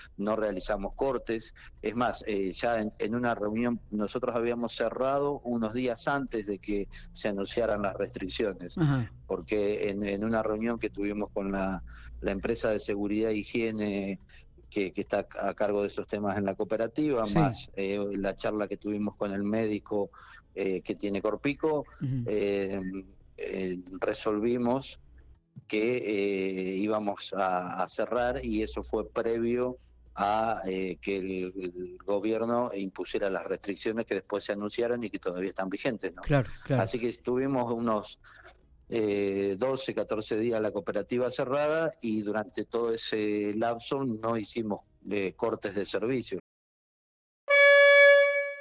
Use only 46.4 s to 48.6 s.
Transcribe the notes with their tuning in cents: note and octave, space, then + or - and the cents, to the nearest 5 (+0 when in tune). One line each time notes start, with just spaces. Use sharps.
C#5 +40